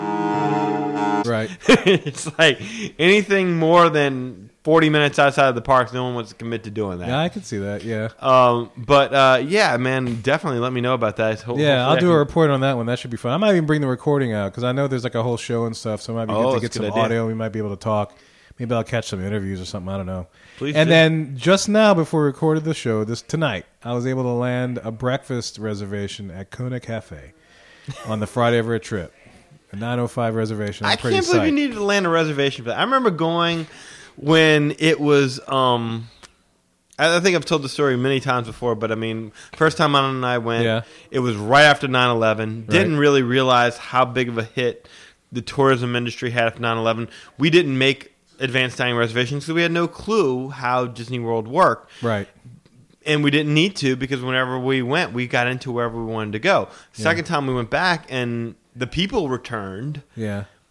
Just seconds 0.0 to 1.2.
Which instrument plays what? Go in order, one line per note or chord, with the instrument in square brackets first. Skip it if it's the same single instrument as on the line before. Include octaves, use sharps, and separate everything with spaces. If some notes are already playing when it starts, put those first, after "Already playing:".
Already playing: [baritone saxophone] G#2 [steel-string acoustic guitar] E3
[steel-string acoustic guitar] D3
[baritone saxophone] G#2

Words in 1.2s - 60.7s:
Right. it's like anything more than 40 minutes outside of the parks, no one wants to commit to doing that. Yeah, I can see that. Yeah, Um, but uh, yeah, man, definitely let me know about that. Ho- yeah. I'll I do a report on that one. That should be fun. I might even bring the recording out because I know there's like a whole show and stuff. So it might be Oh, good to get some idea. audio. We might be able to talk. Maybe I'll catch some interviews or something. I don't know. Please and do. then just now, before we recorded the show, this tonight, I was able to land a breakfast reservation at Kona Cafe on the Friday of our trip. A 905 reservation. I'm I can't believe you needed to land a reservation for that. I remember going when it was. Um, I think I've told the story many times before, but I mean, first time Anna and I went, Yeah. it was right after 9-11. Didn't really realize how big of a hit the tourism industry had after 9-11. We didn't make advanced dining reservations because we had no clue how Disney World worked. Right. and we didn't need to because whenever we went, we got into wherever we wanted to go. Second time we went back and the people returned, Yeah.